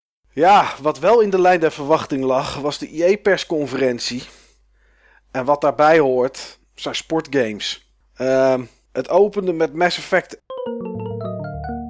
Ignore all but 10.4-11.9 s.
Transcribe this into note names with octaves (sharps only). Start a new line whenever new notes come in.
C5
B4
A#3 A#4
F#3 A4
A2 A4
A2 A#4
E5
F#3 D#5
D3 F5
D2
A#3 F#5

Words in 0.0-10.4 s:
Ja, wat wel in de lijn der verwachting lag, was de EA-persconferentie. En wat daarbij hoort, zijn sportgames. Ehm, het opende met Mass Effect